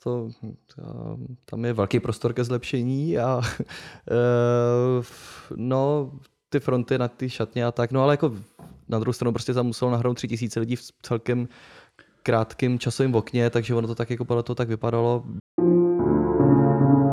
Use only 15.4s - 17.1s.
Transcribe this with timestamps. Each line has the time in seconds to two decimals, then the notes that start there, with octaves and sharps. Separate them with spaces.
15.58 F3
15.99 D2
16.39 C#3
16.80 C#3